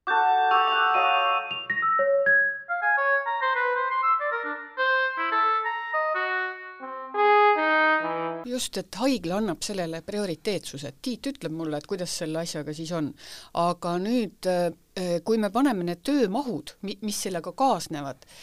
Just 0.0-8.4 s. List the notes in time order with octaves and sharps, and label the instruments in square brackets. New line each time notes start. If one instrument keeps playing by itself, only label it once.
[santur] F#4 A4 [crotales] D6 G6
[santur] G4 [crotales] C#6 E6 F7
[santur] E5 F#5 [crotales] F7
[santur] F#3 D#5 F5 [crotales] D#7
[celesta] F7
A#6
E6
C#5
G#6
[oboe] F5
G#5
C#5
A#5
C5
B4
C5
C6
E6
D5
A#4
D4
C5
E4
A4
A#5
D#5
F#4
[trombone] C4
G#4
D#4
E3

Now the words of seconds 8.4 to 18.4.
just, et haigla annab sellele prioriteetsuse, Tiit ütleb mulle, et kuidas selle asjaga siis on. aga nüüd äh, kui me paneme need töömahud, mi-, mis sellega kaasnevad,